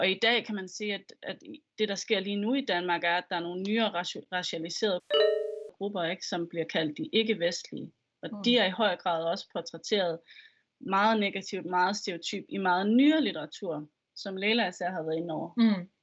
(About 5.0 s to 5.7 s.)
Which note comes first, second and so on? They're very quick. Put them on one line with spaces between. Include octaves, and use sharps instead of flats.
D5 A4 G#4 D#5